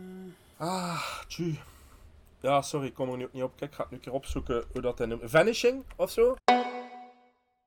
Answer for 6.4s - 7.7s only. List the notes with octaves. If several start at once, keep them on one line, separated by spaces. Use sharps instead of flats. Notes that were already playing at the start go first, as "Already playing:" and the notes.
B3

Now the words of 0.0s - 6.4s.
Ah, tju. Ja, sorry, ik kom er nu ook niet op. Kijk, ik ga het nu een keer opzoeken hoe dat hij noemt. Vanishing, of zo?